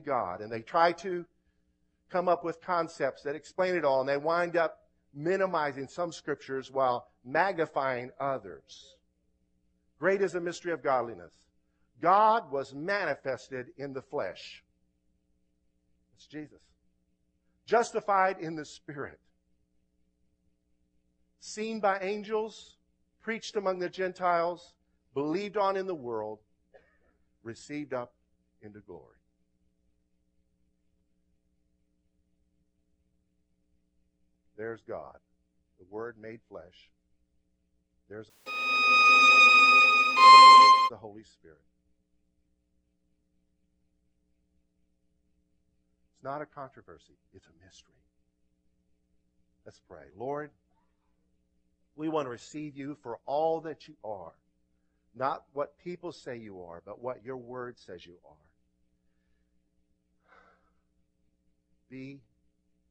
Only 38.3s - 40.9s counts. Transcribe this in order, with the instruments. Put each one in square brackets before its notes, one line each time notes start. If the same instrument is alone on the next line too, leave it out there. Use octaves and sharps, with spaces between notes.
[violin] D#6
C6